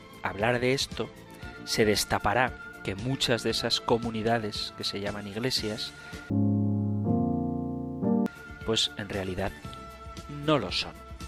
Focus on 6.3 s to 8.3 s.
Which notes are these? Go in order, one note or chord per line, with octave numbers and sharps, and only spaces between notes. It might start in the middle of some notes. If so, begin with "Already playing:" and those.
Already playing: G#2 F3 G#3 C#4
F2 D3 F3 A#3
G3 A#3 D4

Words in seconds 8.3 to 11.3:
pues en realidad no lo son.